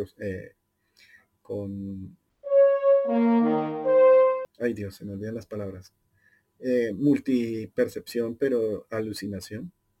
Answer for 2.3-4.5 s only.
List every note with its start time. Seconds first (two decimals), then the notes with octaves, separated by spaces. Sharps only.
2.45 C#5
3.06 A#3
3.41 D#3
3.85 C5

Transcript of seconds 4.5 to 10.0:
ay Dios, se me olvidan las palabras, multipercepción pero alucinación,